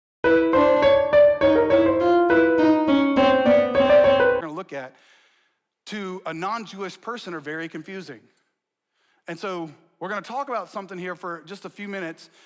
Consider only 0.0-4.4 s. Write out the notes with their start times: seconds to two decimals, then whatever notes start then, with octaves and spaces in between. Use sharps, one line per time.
0.24 E4 B4
0.53 D4 C5
0.82 C#5
1.13 D5
1.41 D#4 C#5
1.56 A#4
1.70 E4 C#5
1.86 C5
2.00 F4
2.29 E4 B4
2.58 D#4
2.88 C#4
3.16 C4 C#5
3.46 B3 D5
3.75 C4 C#5
3.90 D5
4.04 C#5
4.20 B4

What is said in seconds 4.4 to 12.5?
going to look at to a non Jewish person are very confusing. And so we're gonna talk about something here for just a few minutes